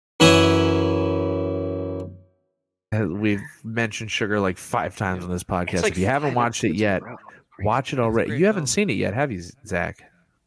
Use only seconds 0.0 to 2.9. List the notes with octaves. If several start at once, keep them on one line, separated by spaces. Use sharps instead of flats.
F#2 E3 E4 G#5 D#6